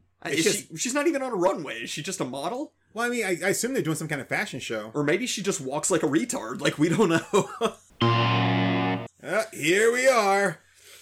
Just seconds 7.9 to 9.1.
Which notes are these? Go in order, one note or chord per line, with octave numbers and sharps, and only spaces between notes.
F#2 A#2 C6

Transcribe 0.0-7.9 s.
Is It's she, she's not even on a runway. Is she just a model? Well, I mean, I, I assume they're doing some kind of fashion show. Or maybe she just walks like a retard. Like we don't know.